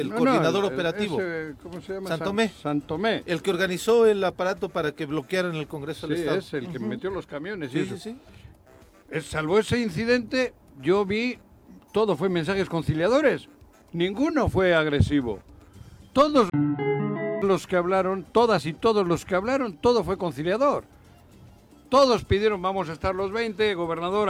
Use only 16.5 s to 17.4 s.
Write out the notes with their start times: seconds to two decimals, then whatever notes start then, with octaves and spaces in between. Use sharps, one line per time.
16.54 D3
16.79 G#4
16.99 G#3
17.16 E4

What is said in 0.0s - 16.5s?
coordinador operativo. ¿Cómo se llama? Santomé. Santomé. El que organizó el aparato para que bloquearan el Congreso del Estado. es el que metió los camiones. Sí, sí, sí. salvo ese incidente, yo vi, todo fue mensajes conciliadores. Ninguno fue agresivo. Todos